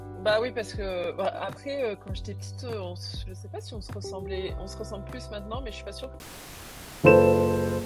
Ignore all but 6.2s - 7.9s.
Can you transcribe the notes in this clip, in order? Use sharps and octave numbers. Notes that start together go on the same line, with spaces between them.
F#1 F4 A4 B4 C5 E7